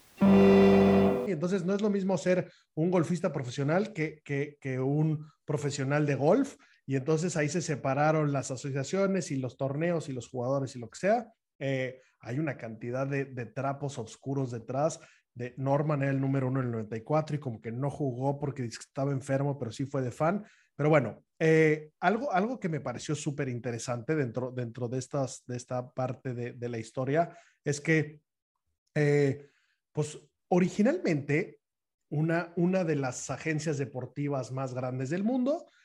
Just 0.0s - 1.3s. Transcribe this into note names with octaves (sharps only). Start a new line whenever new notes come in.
F#1 G3 G4 B4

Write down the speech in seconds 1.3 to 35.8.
Y entonces no es lo mismo ser un golfista profesional que, que, un profesional de golf y entonces ahí se separaron las asociaciones y los torneos y los jugadores y lo que sea. Eh, hay una cantidad de, de, trapos oscuros detrás. De Norman era el número uno en el 94 y como que no jugó porque estaba enfermo, pero sí fue de fan. Pero bueno, eh, algo, algo que me pareció súper interesante dentro, dentro de, estas, de esta parte de, de la historia es que, eh, pues originalmente, una, una de las agencias deportivas más grandes del mundo